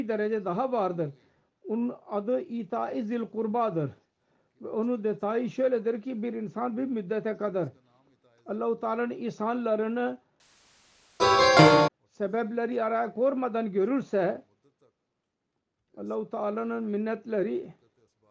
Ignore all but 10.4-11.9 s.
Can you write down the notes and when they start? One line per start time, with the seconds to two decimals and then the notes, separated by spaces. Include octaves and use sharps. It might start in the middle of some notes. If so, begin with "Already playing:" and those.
11.20 E4 G4 B4 C#5
11.39 C5 C#5 G5 C6
11.57 D#3 D4 F#4 F5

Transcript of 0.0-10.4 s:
bir derece daha vardır. Onun adı ita zil kurbadır. Ve onun detayı şöyledir ki bir insan bir müddete kadar Allah-u Teala'nın ihsanlarını